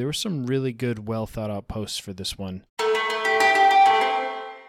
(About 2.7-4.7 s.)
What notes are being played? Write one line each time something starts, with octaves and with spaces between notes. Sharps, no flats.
A3
A3
A3
G4
G4
G4
G4
A3
C4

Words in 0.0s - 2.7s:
There were some really good, well thought out posts for this one.